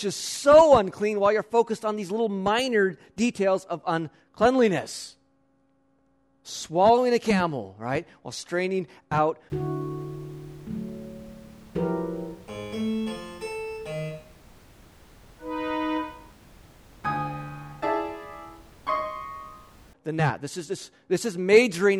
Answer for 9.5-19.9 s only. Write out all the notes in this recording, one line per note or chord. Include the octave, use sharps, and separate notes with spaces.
D3 E4 F#4
F#3 A3
F3 F#3 E4 G4 A#4 B4
G#2
A3
F3
A4
D#3
D#4 B4
D2 G#5 D#6
E4 G#4 D5 E5 A5
D#5 C6 C#6